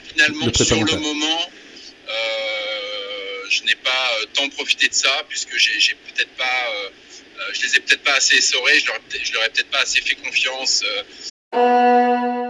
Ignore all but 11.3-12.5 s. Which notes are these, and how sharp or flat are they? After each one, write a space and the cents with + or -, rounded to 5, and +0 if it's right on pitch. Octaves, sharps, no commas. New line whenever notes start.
B3 -15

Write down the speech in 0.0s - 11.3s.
Finalement, sur le moment, euh, je n'ai pas euh, tant profité de ça puisque j'ai peut-être pas, je les ai peut-être pas assez essorés, je leur, je leur ai peut-être pas assez fait confiance